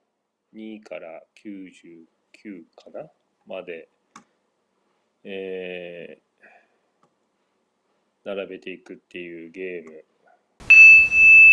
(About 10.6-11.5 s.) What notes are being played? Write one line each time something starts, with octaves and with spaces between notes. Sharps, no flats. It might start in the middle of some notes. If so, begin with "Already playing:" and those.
E7